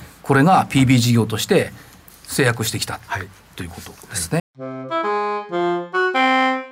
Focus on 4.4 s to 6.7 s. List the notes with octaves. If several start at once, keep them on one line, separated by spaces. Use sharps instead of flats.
C3
E4
G#3
F3
F#4
C4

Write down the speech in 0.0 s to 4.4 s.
これが PB 事業として 制約してきた、はい、ということですね。